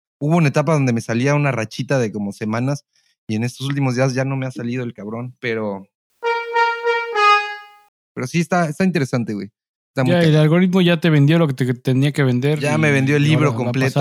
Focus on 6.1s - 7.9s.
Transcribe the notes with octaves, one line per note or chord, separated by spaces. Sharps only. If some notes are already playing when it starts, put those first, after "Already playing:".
A#4
A#4
A#4
G#4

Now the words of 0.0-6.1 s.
Hubo una etapa donde me salía una rachita de como semanas y en estos últimos días ya no me ha salido el cabrón, pero,